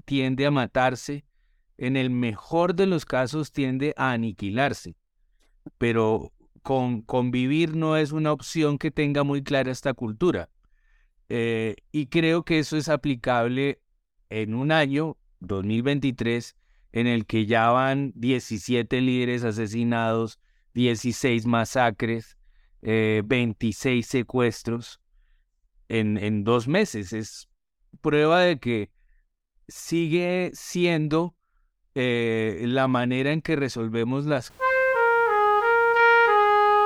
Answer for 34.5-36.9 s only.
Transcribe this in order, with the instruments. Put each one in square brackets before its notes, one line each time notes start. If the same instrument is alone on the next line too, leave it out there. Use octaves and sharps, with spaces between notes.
[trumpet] C5
A#4
G#4
A#4
A#4
G#4